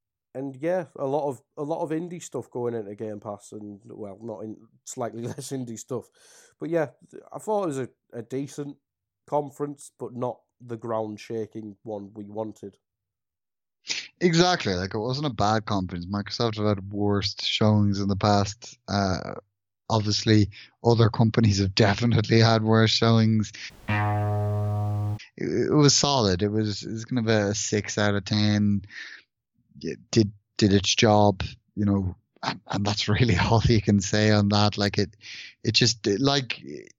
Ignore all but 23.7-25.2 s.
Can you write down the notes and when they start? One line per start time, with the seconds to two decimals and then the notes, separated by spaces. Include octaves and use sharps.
23.89 G#2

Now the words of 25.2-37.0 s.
It, it was solid. It was it was kind of a six out of ten. It did did its job, you know, and, and that's really all you can say on that. Like it, it just like